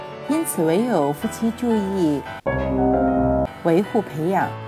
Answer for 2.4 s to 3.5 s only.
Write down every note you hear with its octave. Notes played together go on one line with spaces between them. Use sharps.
C2 C#5
D#5
C3
F#5
C4 F5
D#5
C2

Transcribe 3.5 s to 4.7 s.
维护培养，